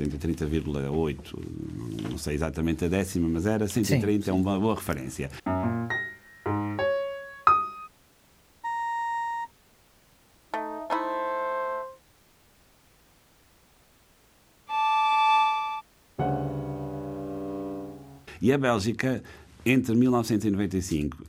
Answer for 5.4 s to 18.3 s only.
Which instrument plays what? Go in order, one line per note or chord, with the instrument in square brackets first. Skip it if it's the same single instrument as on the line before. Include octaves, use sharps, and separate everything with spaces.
[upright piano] F#2
A#2
A#6
G#2
C#5
D#6
[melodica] A#5
[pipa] A3 [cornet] D#4
[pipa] A3 D#4 E4 [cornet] C5
[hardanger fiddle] A5 D6
[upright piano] D2 C#3 F#5 [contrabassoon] G2